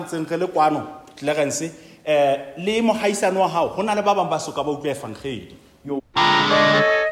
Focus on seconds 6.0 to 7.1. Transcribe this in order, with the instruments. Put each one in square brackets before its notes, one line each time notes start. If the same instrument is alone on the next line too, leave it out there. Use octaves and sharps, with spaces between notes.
[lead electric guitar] D3 G#3 [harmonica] F3 G5 A#5 [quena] B5
[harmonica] A3 G#4 D5 [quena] D#5
[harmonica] A4 C#5 G#5